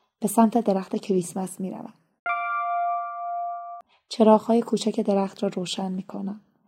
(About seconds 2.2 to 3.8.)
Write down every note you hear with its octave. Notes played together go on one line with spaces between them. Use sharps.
F5 D6